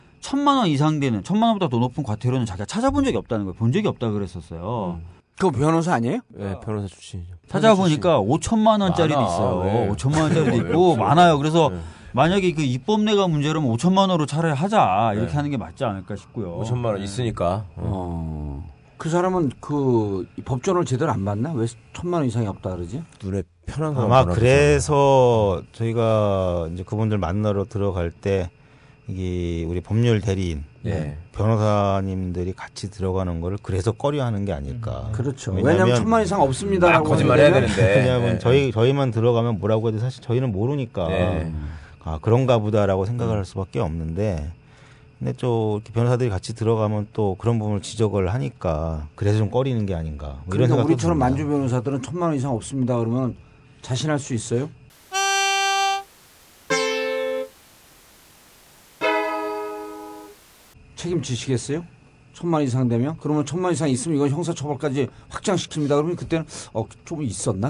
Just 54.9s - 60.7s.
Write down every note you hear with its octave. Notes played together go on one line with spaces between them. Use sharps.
G4
C4 A4 C5
D#4 G#4 B4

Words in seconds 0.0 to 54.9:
천만 원 이상 되는 천만 원보다 더 높은 과태료는 자기가 찾아본 적이 없다는 거예요. 본 적이 없다 그랬었어요. 그거 변호사 아니에요? 네, 변호사 출신이죠. 찾아보니까 5천만 원짜리도 많아. 있어요. 네. 5천만 원짜리도 네, 있고. 많아요. 그래서 네. 만약에 그 입법내가 문제라면 5천만 원으로 차라리 하자 이렇게 네. 하는 게 맞지 않을까 싶고요. 5천만 원 있으니까. 어. 그 사람은 그 법전을 제대로 안 봤나? 왜 천만 원 이상이 없다 그러지? 눈에 편한 거 아마 그래서 저희가 이제 그분들 만나러 들어갈 때 이게 우리 법률 대리인 예. 변호사님들이 같이 들어가는 거를 그래서 꺼려하는 게 아닐까. 그렇죠. 왜냐하면 천만 원 이상 없습니다라고 막 거짓말 해야 되는데. 왜냐하면 예. 저희 저희만 들어가면 뭐라고 해도 사실 저희는 모르니까 예. 아 그런가 보다라고 생각을 할 수밖에 없는데 근데 또 변호사들이 같이 들어가면 또 그런 부분을 지적을 하니까 그래서 좀 꺼리는 게 아닌가 뭐 이런 그러니까 생각도 우리처럼 듭니다. 만주 변호사들은 천만 원 이상 없습니다 그러면 자신할 수 있어요?